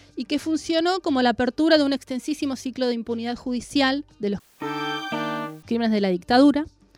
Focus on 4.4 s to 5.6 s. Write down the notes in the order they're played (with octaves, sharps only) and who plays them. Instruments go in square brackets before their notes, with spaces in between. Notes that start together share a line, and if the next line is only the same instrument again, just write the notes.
[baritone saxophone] D3 [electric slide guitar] D#4 [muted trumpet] A4 [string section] G5 D6 G6
[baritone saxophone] D#3 [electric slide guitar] A#3 E5 [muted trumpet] D4